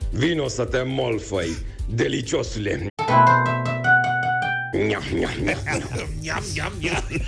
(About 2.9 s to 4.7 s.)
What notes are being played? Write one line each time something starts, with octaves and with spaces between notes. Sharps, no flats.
A4
B2 A3 C4 E4 B4
C5
E5
E5
F#5
F#5
F#5
G5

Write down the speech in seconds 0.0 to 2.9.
vino să te molfăi, deliciosule.